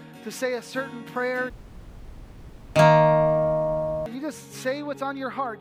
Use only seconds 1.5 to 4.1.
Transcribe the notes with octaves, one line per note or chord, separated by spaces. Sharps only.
D#3 A#3